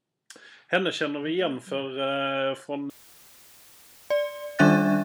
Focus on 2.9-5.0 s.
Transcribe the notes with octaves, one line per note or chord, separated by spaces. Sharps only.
D5
D#3 G3 D4 E5 F#6 A6